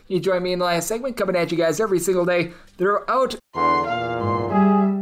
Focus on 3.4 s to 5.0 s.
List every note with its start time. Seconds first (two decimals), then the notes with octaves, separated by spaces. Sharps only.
3.54 E2 D3 C6
3.86 E2 A#2 F5
4.20 G#2 C6
4.50 G3 G#4 E5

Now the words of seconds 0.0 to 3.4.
He joined me in the last segment, coming at you guys every single day throughout